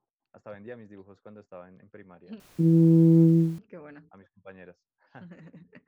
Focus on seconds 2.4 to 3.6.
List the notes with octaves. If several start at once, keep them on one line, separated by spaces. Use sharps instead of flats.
E3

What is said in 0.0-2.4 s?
Hasta vendía mis dibujos cuando estaba en, primaria.